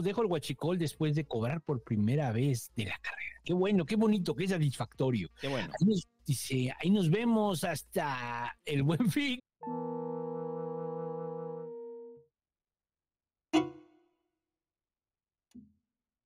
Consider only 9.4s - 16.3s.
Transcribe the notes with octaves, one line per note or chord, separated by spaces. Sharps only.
E3 B3 A#4 A5
D#4 F4 F#4 B4 F5 C#6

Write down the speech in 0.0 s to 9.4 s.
Dejo el guachicol después de cobrar por primera vez de la carrera. Qué bueno, qué bonito, qué satisfactorio. Qué bueno. Ahí nos- dice: Ahí nos vemos hasta el buen fin.